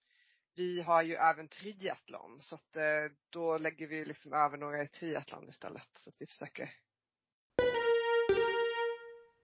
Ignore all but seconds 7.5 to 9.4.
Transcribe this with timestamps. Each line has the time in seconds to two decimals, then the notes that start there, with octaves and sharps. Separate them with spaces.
7.59 B4
7.74 A#4
8.29 G4
8.37 A#4